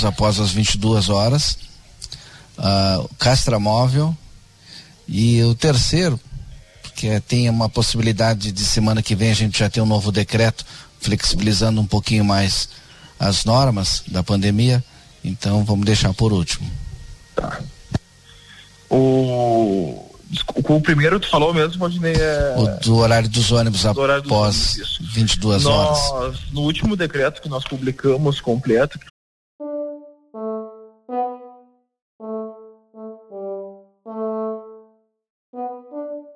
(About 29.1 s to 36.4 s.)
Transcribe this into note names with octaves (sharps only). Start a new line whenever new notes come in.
D4
A3
B3
A3
A3
G3
A3
B3
D4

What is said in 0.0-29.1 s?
após as 22 horas, ah, o castramóvel e o terceiro, que é, tem uma possibilidade de semana que vem a gente já ter um novo decreto flexibilizando um pouquinho mais as normas da pandemia, então vamos deixar por último. O, desculpa, o primeiro tu falou mesmo, Valdinei, é... O do horário dos ônibus Do horário dos após ônibus, isso. 22 horas. Nós, no último decreto que nós publicamos completo, que